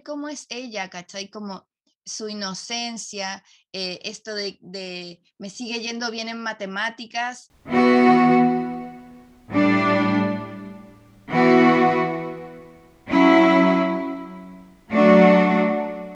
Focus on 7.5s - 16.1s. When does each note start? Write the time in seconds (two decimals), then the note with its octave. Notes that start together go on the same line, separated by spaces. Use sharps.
7.70 E3 B3 F#4
9.50 A2 G3 D4
11.30 E3 B3 F#4
13.10 F#3 C#4 E4
14.91 F#3 A3 D4 F#4